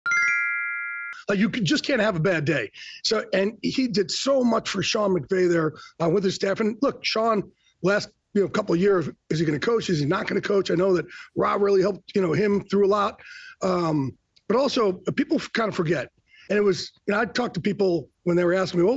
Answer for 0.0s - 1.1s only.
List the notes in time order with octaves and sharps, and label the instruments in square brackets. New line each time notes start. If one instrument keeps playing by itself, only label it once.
[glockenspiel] F6
C7
G#6
B6
D7